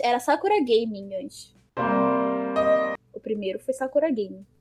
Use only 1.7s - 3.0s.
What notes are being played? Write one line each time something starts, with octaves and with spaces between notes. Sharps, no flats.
C3 G3 A#3 C5
D#5